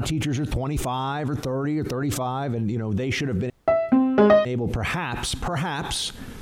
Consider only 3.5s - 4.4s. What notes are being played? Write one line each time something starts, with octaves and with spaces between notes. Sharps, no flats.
E5
C4
G#3
D#5